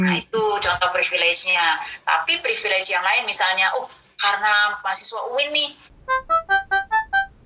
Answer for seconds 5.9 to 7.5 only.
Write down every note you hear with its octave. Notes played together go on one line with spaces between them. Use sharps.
C5
E5
G5
G5
A5
G5